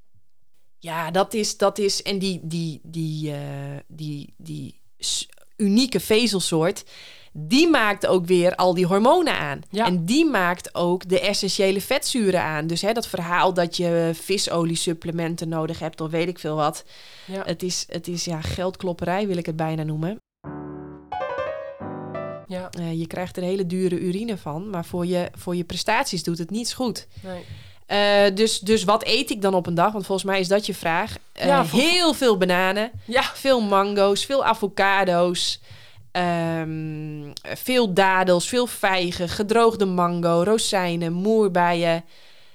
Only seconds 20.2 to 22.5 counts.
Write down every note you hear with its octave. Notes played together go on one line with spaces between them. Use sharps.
D2 D3 F#3
F#5 G#5
C5 D5
B4 C#5
C5 D5
C#5 D#5
G#2 D#3 F#3 B3 D4
D5 E5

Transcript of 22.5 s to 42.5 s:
ja. Eh, je krijgt er hele dure urine van, maar voor je, voor je prestaties doet het niets goed. Nee. Eh, dus, dus wat eet ik dan op een dag? Want volgens mij is dat je vraag. Eh, Ja, voor- heel veel bananen, Ja. veel mango's, veel avocado's, ehm, veel dadels, veel vijgen, gedroogde mango, rozijnen, moerbeien.